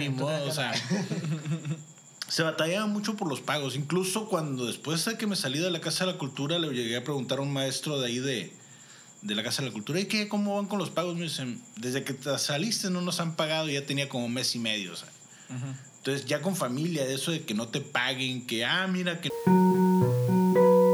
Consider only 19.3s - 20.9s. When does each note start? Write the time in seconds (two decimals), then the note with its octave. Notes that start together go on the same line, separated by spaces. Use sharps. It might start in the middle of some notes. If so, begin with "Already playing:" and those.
Already playing: A#4
19.47 F#3
19.74 F#3
20.01 B2
20.28 F#3
20.55 F#3 B4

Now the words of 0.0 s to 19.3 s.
ni modo, o sea, se batallaba mucho por los pagos. Incluso cuando después de que me salí de la Casa de la Cultura, le llegué a preguntar a un maestro de ahí de, de la Casa de la Cultura, ¿y qué? ¿Cómo van con los pagos? Me dicen, desde que te saliste no nos han pagado, ya tenía como mes y medio, o sea. Entonces, ya con familia, de eso de que no te paguen, que, ah, mira, que